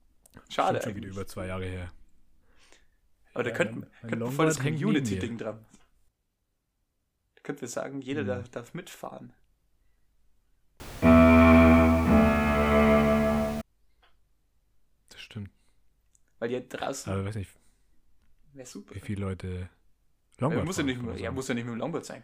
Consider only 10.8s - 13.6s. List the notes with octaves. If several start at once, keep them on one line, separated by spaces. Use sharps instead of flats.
E2
D2